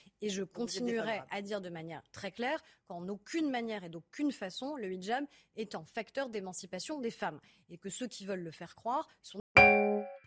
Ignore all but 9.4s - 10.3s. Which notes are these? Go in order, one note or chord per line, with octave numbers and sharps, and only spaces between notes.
G#3 C#5 F#5 G5 D7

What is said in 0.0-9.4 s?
et je continuerai à dire de manière très claire qu'en aucune manière et d'aucune façon le hijab est un facteur d'émancipation des femmes, et que ceux qui veulent le faire croire sont